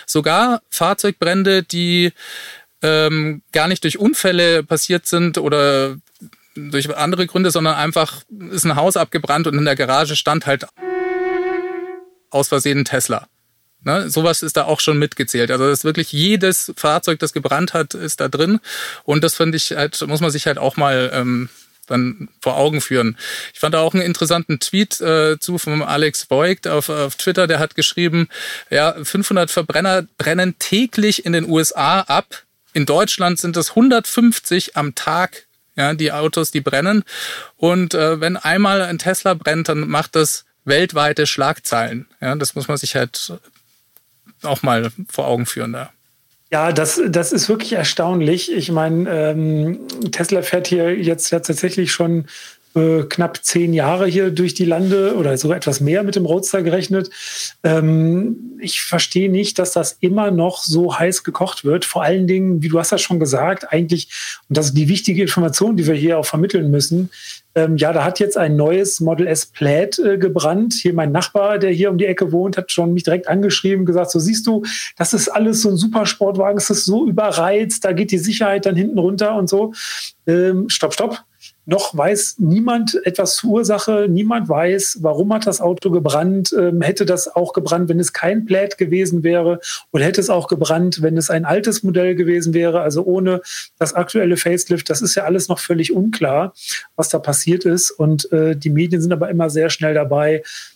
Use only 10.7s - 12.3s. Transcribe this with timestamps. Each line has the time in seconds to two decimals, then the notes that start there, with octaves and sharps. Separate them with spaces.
10.81 F4 F#4